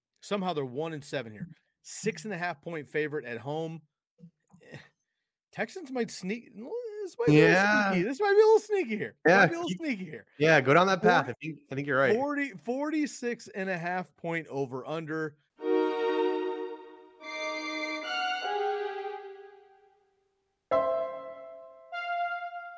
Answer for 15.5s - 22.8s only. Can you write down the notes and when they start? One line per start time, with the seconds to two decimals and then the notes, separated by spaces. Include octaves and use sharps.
15.61 D#4 F#4 A#4 A#5
17.23 D#4 D6 C7
18.04 F#5 F6 F#6
18.44 G4 G#4
20.71 C5 E5 C6
21.92 F5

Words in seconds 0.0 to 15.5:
Somehow they're one in seven here. Six and a half point favorite at home. Eh, Texans might sneak. This might yeah. Be this might be a little sneaky here. Yeah. Be a little sneaky here. Yeah. Go down that path. 40, I think, I think you're right. 40, 46 and a half point over under.